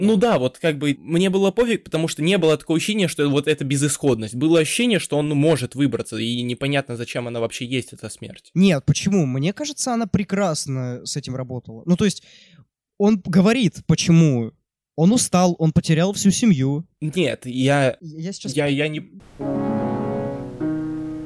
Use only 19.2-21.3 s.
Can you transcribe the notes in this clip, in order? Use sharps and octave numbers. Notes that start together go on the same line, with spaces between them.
G#2 C#3 F#3 G#3 C#4
G#2 G#3
A2 A3
B2 B3
D#3 D#4